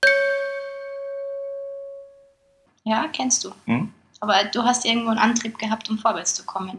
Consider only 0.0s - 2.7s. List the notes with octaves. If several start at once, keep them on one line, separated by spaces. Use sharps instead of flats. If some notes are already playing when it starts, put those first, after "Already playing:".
C#5 G6 C#7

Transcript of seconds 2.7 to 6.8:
Ja, kennst du. Hm? Aber du hast irgendwo einen Antrieb gehabt, um vorwärts zu kommen.